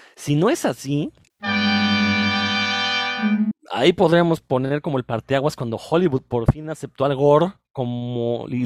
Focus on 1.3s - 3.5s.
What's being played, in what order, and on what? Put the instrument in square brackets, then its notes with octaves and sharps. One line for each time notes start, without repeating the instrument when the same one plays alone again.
[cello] G2 G#3 [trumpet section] B3 D5 G5
[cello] G#3 A3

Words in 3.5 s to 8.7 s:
ahí podríamos poner como el parteaguas cuando Hollywood por fin aceptó al gore como y